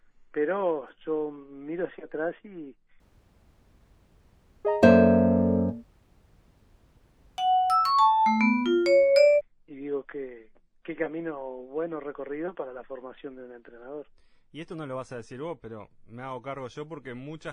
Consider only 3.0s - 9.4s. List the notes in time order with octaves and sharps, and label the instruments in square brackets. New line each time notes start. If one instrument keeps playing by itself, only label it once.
[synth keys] G#4 D#5 A#5
[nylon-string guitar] F#2 C5 E5 [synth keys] A#3 A4 D5
[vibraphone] F#5
E6
C#6
A5
A3
B3
F4
C#5
D5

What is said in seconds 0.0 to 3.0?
Pero yo miro hacia atrás y,